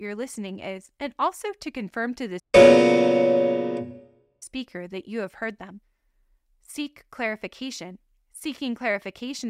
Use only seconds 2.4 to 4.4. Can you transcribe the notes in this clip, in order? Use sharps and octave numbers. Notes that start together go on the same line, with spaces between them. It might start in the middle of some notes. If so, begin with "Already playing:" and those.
A#2 C#3 F#3 B3